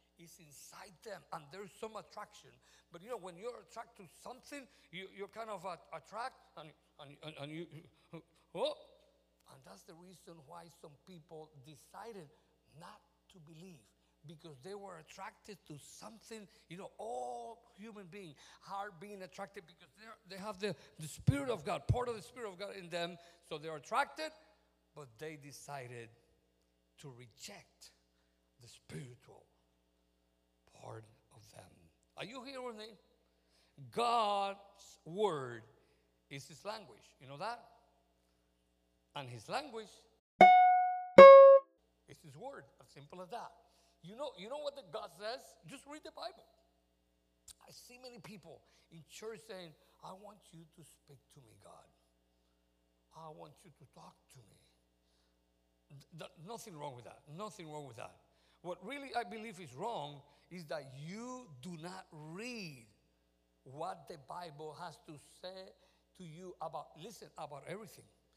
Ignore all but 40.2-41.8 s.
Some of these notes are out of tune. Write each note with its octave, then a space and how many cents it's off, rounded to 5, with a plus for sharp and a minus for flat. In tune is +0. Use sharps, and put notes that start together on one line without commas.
F#5 -20
C#5 -25